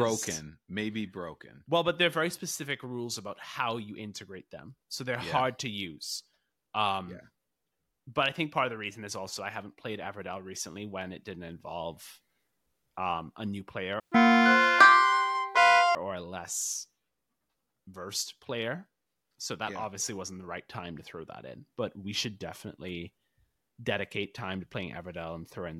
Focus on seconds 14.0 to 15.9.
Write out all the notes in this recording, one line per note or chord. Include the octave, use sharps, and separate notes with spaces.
A#3 F4 F#5
C5 F#6
G4 C6
B4 F5 C6